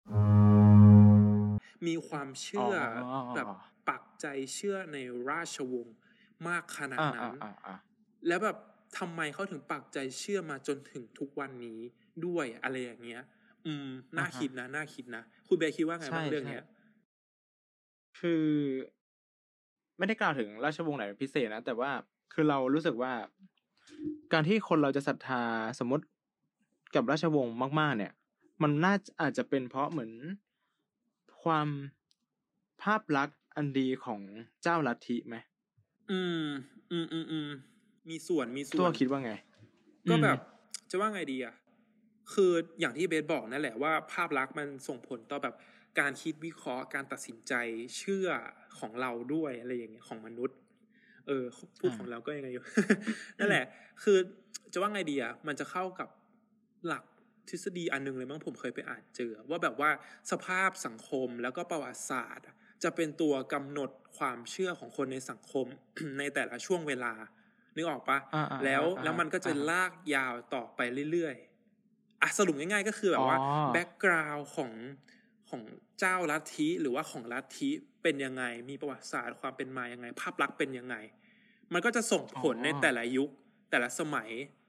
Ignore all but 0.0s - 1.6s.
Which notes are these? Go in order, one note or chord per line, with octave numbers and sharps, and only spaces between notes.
G#2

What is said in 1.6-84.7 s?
มีความเชื่อออแบบปักใจเชื่อในราชวงศ์มากขนาดอ่านั้อ่านอ่าอ่าแล้วแบบทำไมเขาถึงปักใจเชื่อมาจนถึงทุกวันนี้ด้วยอะไรอย่างเงี้ยอืมน่าคิดนะน่าคิดนะ คุณเบย์คิดว่าไงบ้างเรื่องเนี้ยคือไม่ได้กล่าวถึงราชวงศ์ไหนเป็นพิเศษนะ แต่ว่าคือเรารู้สึกว่าการที่คนเราจะศรัทธาสมมติกับราชวงศ์มาก ๆ เนี่ยมันน่าจะอาจจะเป็นเพราะเหมือนความภาพลักษณ์อันดีของเจ้าลัทธิไหมอืมอืมอืมอืมมีส่วนมีส่ตัววนคิดว่าไงก็แบบอืมจะว่าไงดีอะคืออย่างที่เบสบอกนั่นแหละว่าภาพลักษณ์มันส่งผลต่อแบบการคิดวิเคราะห์การตัดสินใจเชื่อของเราด้วยอะไรอย่างเงี้ยของมนุษย์เออพูดของเราก็ยังไงอยู่นั่นแหละคือจะว่าไงดีอะมันจะเข้ากับหลักทฤษฎีอันหนึงเลยมั้งผมเคยไปอ่านเจอ ว่าแบบว่าสภาพสังคมแล้วก็ประวัติศาสตร์อะจะเป็นตัวกำหนดความเชื่อของคนในสังคมในแต่ละช่วงเวลานึกออกปะอ่าอ่าแล้วอ่าแล้วมันก็จะอ่าลากยาวต่อไปเรื่อยๆอะสรุปง่ายๆก็คือแบบว่าอ๋อแบ็กกราวด์ของของเจ้าลัทธิหรือว่าของลัทธิเป็นยังไง มีประวัติศาสตร์ความเป็นมายังไง ภาพลักษณ์เป็นยังไงมันก็จะส่งผลในแต่ละยุคแต่ละสมัย